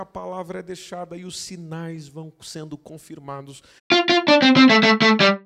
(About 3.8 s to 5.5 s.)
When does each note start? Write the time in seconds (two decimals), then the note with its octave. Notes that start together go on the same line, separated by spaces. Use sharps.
3.92 F4
4.09 F4
4.28 D4
4.42 C4
4.57 C4
4.70 A3
4.83 A3
5.02 A3
5.20 G3